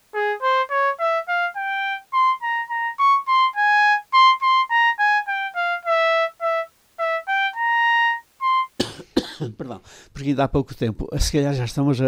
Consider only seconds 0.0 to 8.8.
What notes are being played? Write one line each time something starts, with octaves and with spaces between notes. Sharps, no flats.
G#4
C5
C#5
E5
F5
G5
C6
A#5
A#5
C#6
C6
G#5
C6
C6
A#5
G#5
G5
F5
E5
E5
E5
G5
A#5
C6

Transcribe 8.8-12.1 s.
Perdão, porque ainda há pouco tempo, se calhar já estamos a.